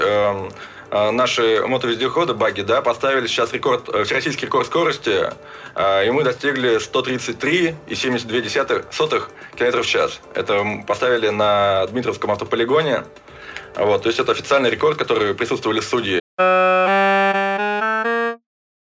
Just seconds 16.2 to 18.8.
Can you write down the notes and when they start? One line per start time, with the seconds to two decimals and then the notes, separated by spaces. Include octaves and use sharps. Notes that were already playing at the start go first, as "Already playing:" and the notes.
16.39 F#3
16.87 G3
17.34 G3
17.58 G#3
17.81 A3
18.05 A#3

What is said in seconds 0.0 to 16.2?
Э, э, наши мотовездеходы, баги, да, поставили сейчас рекорд, э, всероссийский рекорд скорости, э, и мы достигли 133,72 сотых километров в час. Это поставили на Дмитровском автополигоне. Вот, то есть это официальный рекорд, который присутствовали судьи